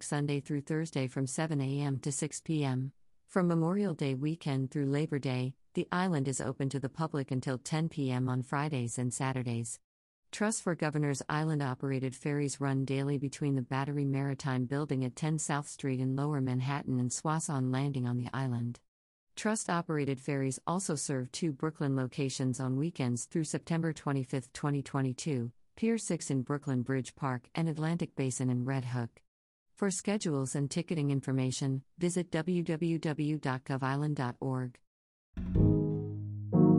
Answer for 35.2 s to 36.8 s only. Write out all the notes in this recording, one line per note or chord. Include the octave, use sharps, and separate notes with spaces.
F2
F#2
G#2 D#3 G#3 B3
D#3 F#3 A#3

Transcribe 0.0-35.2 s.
Sunday through Thursday from 7 a.m. to 6 p.m. From Memorial Day weekend through Labor Day, the island is open to the public until 10 p.m. on Fridays and Saturdays. Trust for Governors Island operated ferries run daily between the Battery Maritime Building at 10 South Street in Lower Manhattan and Soissons Landing on the island. Trust operated ferries also serve two Brooklyn locations on weekends through September 25, 2022, Pier 6 in Brooklyn Bridge Park and Atlantic Basin in Red Hook. For schedules and ticketing information, visit www.govisland.org.